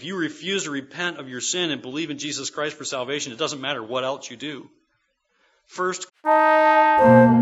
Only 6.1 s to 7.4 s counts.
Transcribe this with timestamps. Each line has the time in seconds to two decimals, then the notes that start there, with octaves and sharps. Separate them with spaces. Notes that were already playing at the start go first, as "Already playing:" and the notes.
6.27 D#4 D#5 A5
6.99 B2 A#3 C5